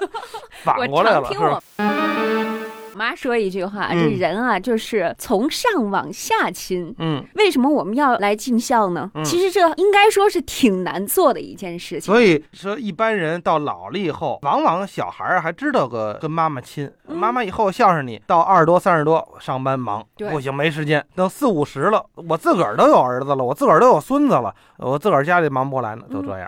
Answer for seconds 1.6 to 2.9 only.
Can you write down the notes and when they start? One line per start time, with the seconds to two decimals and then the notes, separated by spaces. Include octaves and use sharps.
1.79 G#3
1.88 D4
1.98 D#4
2.07 D4
2.17 A3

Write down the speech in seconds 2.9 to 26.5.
妈说一句话，嗯这人啊，就是从上往下亲。嗯。为什么我们要来尽孝呢？嗯其实这应该说是挺难做的一件事情。所以说，一般人到老了以后，往往小孩儿还知道个跟妈妈亲，嗯妈妈以后孝顺你。到二十多、三十多，上班忙，不行，没时间。等四五十了，我自个儿都有儿子了，我自个儿都有孙子了，我自个儿家里忙不过来呢，都这样。